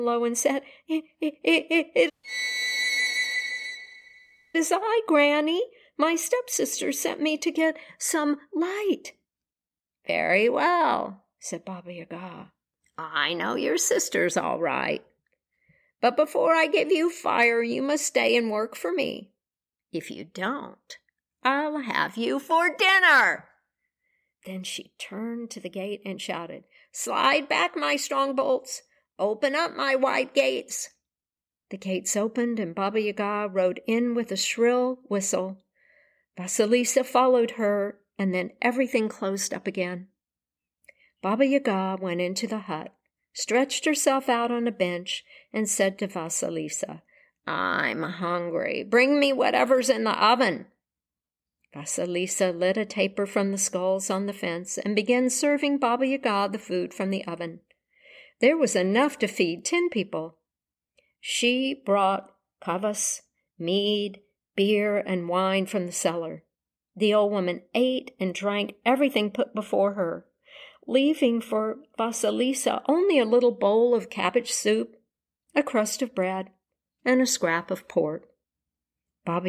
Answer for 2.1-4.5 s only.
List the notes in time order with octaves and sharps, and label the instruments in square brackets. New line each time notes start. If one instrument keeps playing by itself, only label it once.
[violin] B6 C#7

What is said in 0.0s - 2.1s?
low and said, It, it, it, it